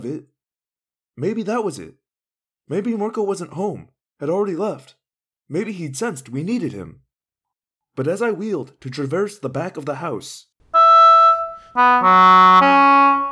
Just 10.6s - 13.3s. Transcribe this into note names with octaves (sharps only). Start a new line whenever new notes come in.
E5
B3
F#3
C#4